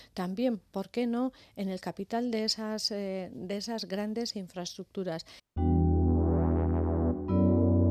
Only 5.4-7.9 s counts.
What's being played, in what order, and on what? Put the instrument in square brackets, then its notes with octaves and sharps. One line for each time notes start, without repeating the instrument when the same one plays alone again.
[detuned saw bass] E2 [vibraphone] G3 D4 F#4
[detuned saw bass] F#2 [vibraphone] F#3 B3 E4 A4 D5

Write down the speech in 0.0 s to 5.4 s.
también, ¿por qué no?, en el capital de esas, eh, de esas grandes infraestructuras,